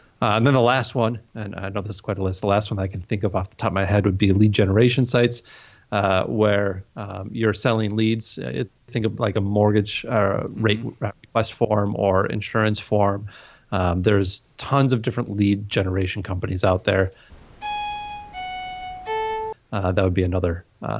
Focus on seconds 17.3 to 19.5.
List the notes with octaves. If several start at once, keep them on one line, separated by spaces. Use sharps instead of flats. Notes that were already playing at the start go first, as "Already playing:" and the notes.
G#5
F#5
A4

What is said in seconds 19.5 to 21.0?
that would be another